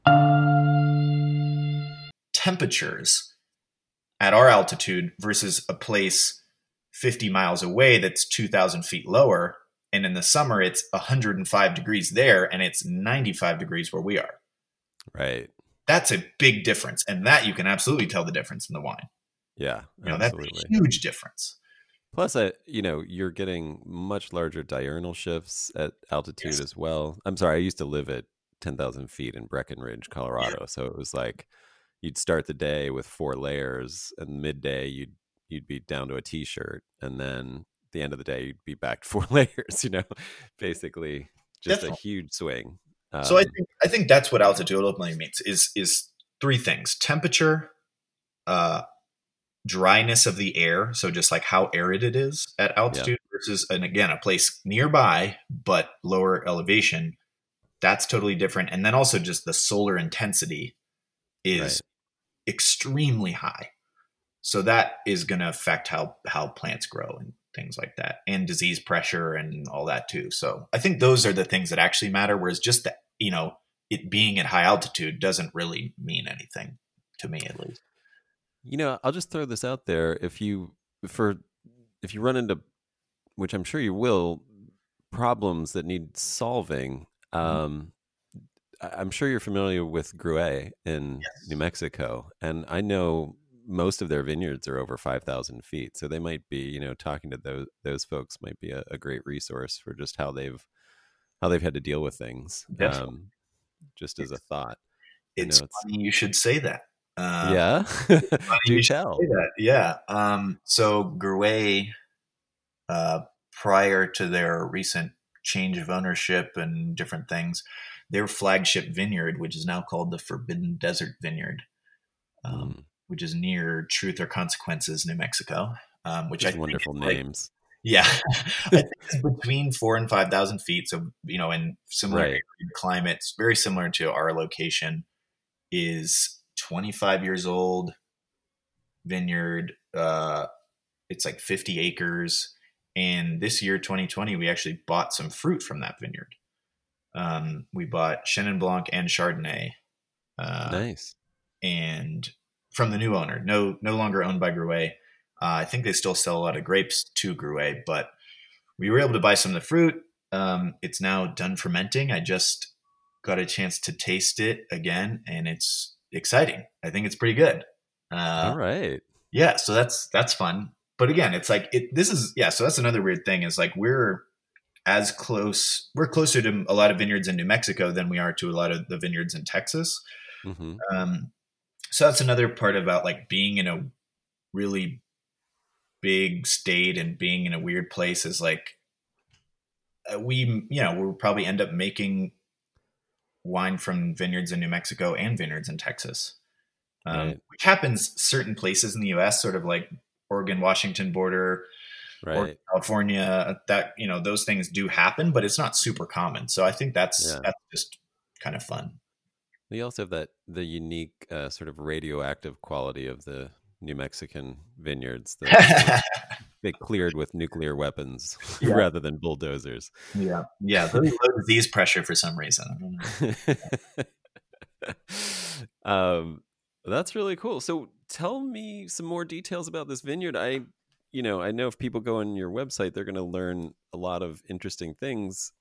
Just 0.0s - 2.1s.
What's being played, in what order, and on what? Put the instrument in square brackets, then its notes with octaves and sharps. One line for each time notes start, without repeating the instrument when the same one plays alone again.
[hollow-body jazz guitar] D3 [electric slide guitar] F5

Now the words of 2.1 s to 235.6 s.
temperatures at our altitude versus a place 50 miles away that's 2,000 feet lower. And in the summer it's 105 degrees there and it's 95 degrees where we are. Right. That's a big difference. And that you can absolutely tell the difference in the wine. Yeah you know absolutely. that's a huge difference plus uh, you know you're getting much larger diurnal shifts at altitude yes. as well i'm sorry i used to live at 10000 feet in breckenridge colorado yeah. so it was like you'd start the day with four layers and midday you'd you'd be down to a t-shirt and then the end of the day you'd be back to four layers you know basically just Definitely. a huge swing um, so i think i think that's what altitude ultimately means is is three things temperature uh dryness of the air so just like how arid it is at altitude yeah. versus and again a place nearby but lower elevation that's totally different and then also just the solar intensity is right. extremely high so that is going to affect how how plants grow and things like that and disease pressure and all that too so i think those are the things that actually matter whereas just that you know it being at high altitude doesn't really mean anything to me at least you know i'll just throw this out there if you for if you run into which i'm sure you will problems that need solving mm-hmm. um i'm sure you're familiar with gruet in yes. new mexico and i know most of their vineyards are over 5000 feet so they might be you know talking to those those folks might be a, a great resource for just how they've how they've had to deal with things um, just as a thought it's, you know, it's funny you should say that uh, yeah do tell yeah um, so Gruet, uh, prior to their recent change of ownership and different things their flagship vineyard which is now called the forbidden desert vineyard um, mm which is near Truth or Consequences, New Mexico. Um, which Just I wonderful names. Like, yeah, I think it's between four and five thousand feet. So you know, in similar right. climates, very similar to our location, is twenty five years old. Vineyard. Uh, it's like fifty acres, and this year, twenty twenty, we actually bought some fruit from that vineyard. Um, we bought Chenin Blanc and Chardonnay. Uh, nice. And from the new owner. No, no longer owned by Gruet. Uh, I think they still sell a lot of grapes to Gruet, but we were able to buy some of the fruit. Um, it's now done fermenting. I just got a chance to taste it again, and it's exciting. I think it's pretty good. Uh, All right. Yeah, so that's that's fun. But again, it's like it, this is yeah. So that's another weird thing is like we're as close. We're closer to a lot of vineyards in New Mexico than we are to a lot of the vineyards in Texas. Mm-hmm. Um, so that's another part about like being in a really big state and being in a weird place is like uh, we you know we'll probably end up making wine from vineyards in New Mexico and vineyards in Texas, um, right. which happens certain places in the U.S., sort of like Oregon Washington border, right. or California. That you know those things do happen, but it's not super common. So I think that's yeah. that's just kind of fun. We also have that the unique uh, sort of radioactive quality of the New Mexican vineyards. That, they cleared with nuclear weapons yeah. rather than bulldozers. Yeah, yeah, low disease pressure for some reason. um, that's really cool. So, tell me some more details about this vineyard. I, you know, I know if people go on your website, they're going to learn a lot of interesting things.